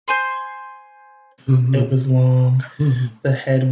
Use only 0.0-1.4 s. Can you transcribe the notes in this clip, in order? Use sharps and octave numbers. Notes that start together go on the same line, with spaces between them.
C5 G#5 C6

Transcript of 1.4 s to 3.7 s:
Mhm. it was long, Mhm. the head